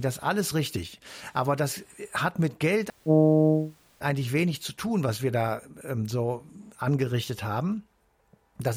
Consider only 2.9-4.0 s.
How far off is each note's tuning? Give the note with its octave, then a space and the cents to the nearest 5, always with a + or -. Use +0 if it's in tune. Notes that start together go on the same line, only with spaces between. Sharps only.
D#3 -5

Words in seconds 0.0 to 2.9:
Das ist alles richtig. Aber das hat mit Geld